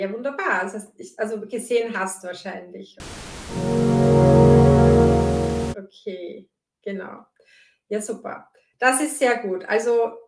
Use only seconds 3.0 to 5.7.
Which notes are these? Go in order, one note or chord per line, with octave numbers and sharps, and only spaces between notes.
D#2 G#2 C#3 E3 F#3 A#3